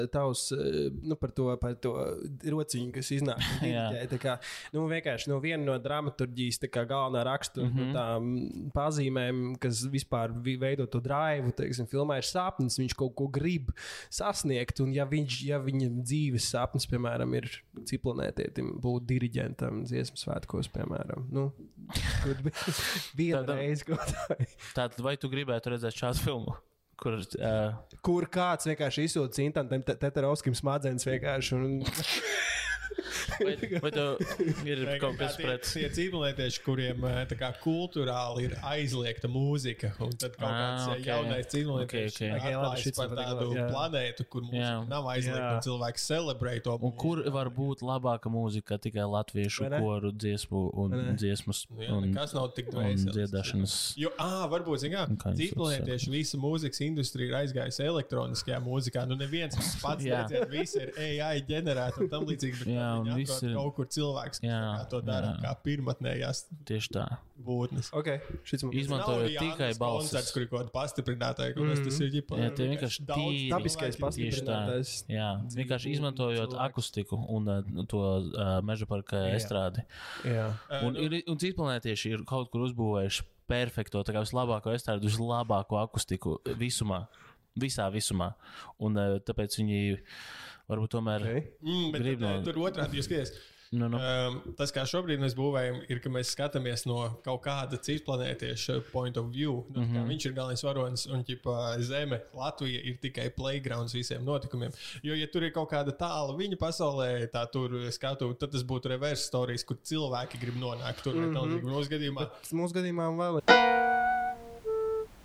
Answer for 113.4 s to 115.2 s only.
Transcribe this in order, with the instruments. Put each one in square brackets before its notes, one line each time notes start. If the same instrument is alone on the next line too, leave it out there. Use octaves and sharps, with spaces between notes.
[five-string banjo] A#3 A#4 B4 [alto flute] F#5
[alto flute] A4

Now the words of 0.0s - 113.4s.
tavs, eh, nu, par to, par to rociņu, kas iznāk. Tā kā, nu, vienkārši no viena no dramaturģijas tā kā galvenā raksta mm. -hmm. tām pazīmēm, kas vispār vi- veido to drive, teiksim, filmā ir sapnis, viņš kaut ko grib sasniegt, un ja, viņš, ja viņa dzīves sapnis, piemēram, ir ciplanētietim būt diriģentam dziesmu svētkos, piemēram, nu, kur viena Tādam- reize kaut kā. Tātad, vai tu gribētu redzēt šādu filmu? Kur, uh, Kur kāds vienkārši izsūta Cintam, Teterovskim smadzenes vienkārši. Un... Vai, vai tev ir kaut kas pret? tie cīmlētieši, kuriem eh, tā kā kultūrāli ir aizliegta mūzika, un tad kaut Ah, kāds ok. okay. jaunais cīmlētieši Ok, ok. Ok, labi, atklājas šis par tādu jā. planētu, kur mūzika Jā. nav aizliegta, Jā. un cilvēks celebrē to Un kur var būt labāka mūzika tikai latviešu koru dziesmu un dziesmas Jā, un, nekas nav tik dvēseles. dziedāšanas? Jo, ah, varbūt, mērā, viņš cīmlētieši visa mūzikas industrija ir aizgājusi elektroniskajā mūzikā. Nu, neviens pats Jā. nedzird, visi ir AI ģenerēti un tam līdzīgi. Jā, viss ir- kaut kur cilvēks, kas Jā, to dara jā. kā pirmotnējās Tieši tā. būtnes. Ok, šis man Izmantojot tikai balsis. koncerts, kur ir kaut kāda pastiprinātāja, kur mm. tas ir ģipa. Jā, tie vienkārši tīri. Dabiskais pastiprinātais. Jā, vienkārši izmantojot cilvēks. akustiku un uh, to uh, meža parka estrādi. Jā. Un, ir, un citi planētieši ir kaut kur uzbūvējuši perfekto, tā kā vislabāko estrādi, vislabāko akustiku visumā. Visā visumā. Un uh, tāpēc viņi varbūt tomēr. Okay. Mm, bet Grib no- no... tur otrādi jūs skaties. Nu, nu. Um, tas, kā šobrīd mēs būvējam, ir, ka mēs skatāmies no kaut kāda cita planētieša point of view. Nu, mm. -hmm. Viņš ir galvenais varonis un ģipa, Zeme, Latvija ir tikai playgrounds visiem notikumiem. Jo, ja tur ir kaut kāda tāla viņa pasaulē, tā tur skatu, tad tas būtu reverse stories, kur cilvēki grib nonākt tur. Mm. -hmm. Mūsu gadījumā Mūsu gadījumā vēl